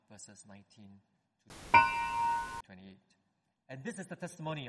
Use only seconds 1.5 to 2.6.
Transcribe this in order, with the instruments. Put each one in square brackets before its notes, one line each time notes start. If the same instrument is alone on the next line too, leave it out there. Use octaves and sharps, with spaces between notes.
[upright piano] A#5 C6 F#6 D7 E7